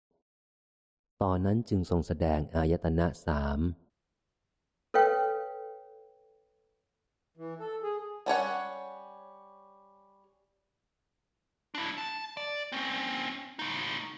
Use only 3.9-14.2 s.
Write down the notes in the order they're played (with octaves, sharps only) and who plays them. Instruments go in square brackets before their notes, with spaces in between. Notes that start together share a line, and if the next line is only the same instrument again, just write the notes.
[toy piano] A4 B4 C#5 F5 G5
[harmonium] E3
A4
G#4
[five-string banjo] G3 C#4 C#5 F#5
[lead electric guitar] D4 E4
A5
D5
C4 C#4
A2 D#4